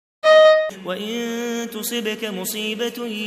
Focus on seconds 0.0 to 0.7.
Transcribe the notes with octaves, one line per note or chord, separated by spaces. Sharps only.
D#5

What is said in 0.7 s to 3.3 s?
وإن تصبك مصيبة